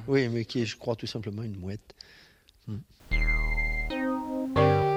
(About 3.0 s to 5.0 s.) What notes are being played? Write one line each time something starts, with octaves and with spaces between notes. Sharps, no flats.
D#1 C7
C4 D#4
G2 D3 G4 A#4 D5